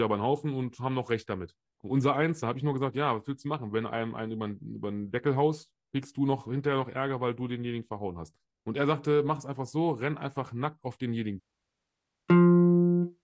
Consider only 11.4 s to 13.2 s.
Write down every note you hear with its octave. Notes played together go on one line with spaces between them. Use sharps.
F3